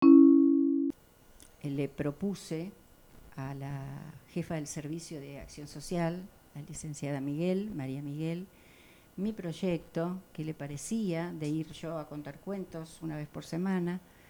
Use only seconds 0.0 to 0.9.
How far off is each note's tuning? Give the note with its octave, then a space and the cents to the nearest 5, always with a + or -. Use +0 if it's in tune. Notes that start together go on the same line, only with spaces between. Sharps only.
C#4 +0 E4 +0